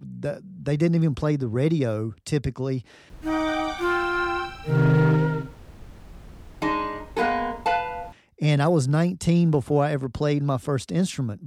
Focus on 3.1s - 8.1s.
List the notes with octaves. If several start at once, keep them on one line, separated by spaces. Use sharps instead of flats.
D#4 F#5 G5 D6
F4 G5 E6
C3 D#3 A#4
G#3 D4 D#4
G#3 A#3 B3 G#4 A4
B4 F5 A5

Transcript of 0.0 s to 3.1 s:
They didn't even play the radio typically.